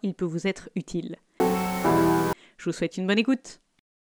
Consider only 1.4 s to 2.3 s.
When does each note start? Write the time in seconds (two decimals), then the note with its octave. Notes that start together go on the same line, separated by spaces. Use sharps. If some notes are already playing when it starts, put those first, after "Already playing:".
Already playing: F#3 C4 F#4 A4
1.84 E2 B2 G3 B3 E4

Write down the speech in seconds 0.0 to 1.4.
il peut vous être utile.